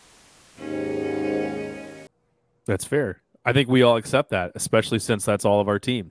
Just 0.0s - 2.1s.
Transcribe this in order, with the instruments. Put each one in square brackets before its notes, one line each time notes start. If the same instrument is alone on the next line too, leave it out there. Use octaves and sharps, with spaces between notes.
[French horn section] D#2 G#2 [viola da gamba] C#4 D#4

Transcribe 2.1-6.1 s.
That's fair. I think we all accept that, especially since that's all of our team.